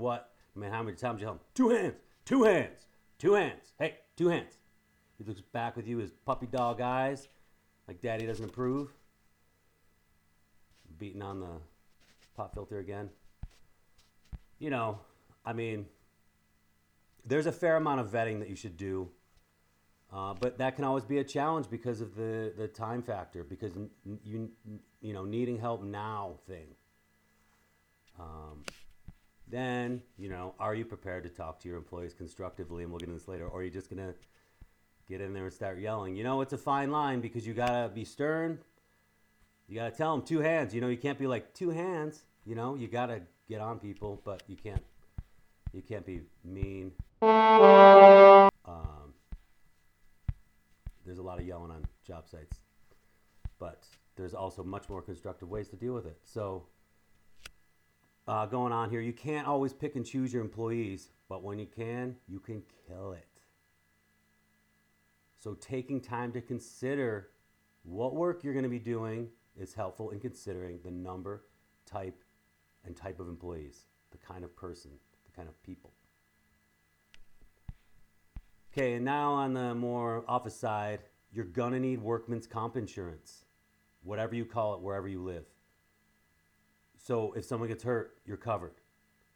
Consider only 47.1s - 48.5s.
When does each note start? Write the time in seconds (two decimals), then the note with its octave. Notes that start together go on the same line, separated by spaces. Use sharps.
47.22 A3
47.59 G3
47.96 G3